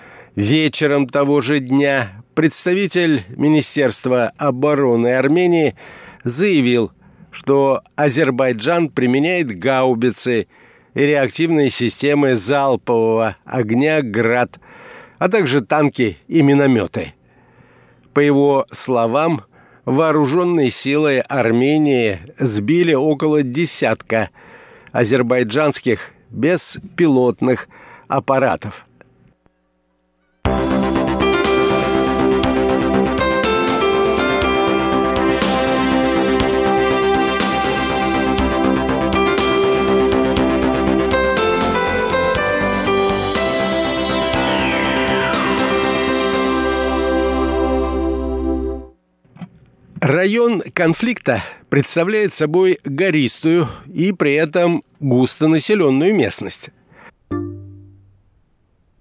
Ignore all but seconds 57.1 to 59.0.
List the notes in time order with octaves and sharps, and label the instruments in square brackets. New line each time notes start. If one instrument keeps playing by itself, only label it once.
[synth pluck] G2 D4 F4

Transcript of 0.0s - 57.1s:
вечером того же дня, представитель Министерства обороны Армении заявил, что Азербайджан применяет гаубицы и реактивные системы залпового огня «Град», а также танки и минометы. По его словам, вооруженные силы Армении сбили около десятка азербайджанских беспилотных аппаратов– Район конфликта представляет собой гористую и при этом густонаселенную местность.